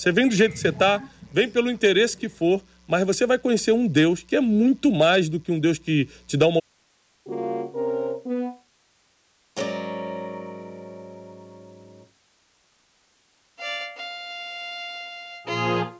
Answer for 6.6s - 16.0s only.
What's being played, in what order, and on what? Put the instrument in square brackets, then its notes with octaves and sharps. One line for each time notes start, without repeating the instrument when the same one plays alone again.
[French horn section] C#3 G3 A#3 F4 F#4
C3 C4 C#4 A#4
B3
[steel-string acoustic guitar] G#2 F#3 C#4 A#4 D5
[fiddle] D5 F5
F5
[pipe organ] A#2 F3 G#4 [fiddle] F4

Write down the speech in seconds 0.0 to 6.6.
Você vem do jeito que você está, vem pelo interesse que for, mas você vai conhecer um Deus que é muito mais do que um Deus que te dá uma